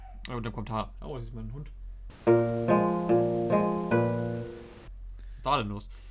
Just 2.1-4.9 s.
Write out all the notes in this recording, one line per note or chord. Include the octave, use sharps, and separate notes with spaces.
A#2 A#4
F3 G#3
A#2
F3 G#3
A#2 B4